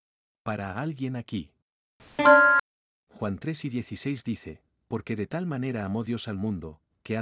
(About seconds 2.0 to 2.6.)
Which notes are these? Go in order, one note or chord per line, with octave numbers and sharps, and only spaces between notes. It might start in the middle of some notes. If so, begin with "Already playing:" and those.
D4
C#4 C6 F6 G#6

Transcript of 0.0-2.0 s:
Para alguien aquí.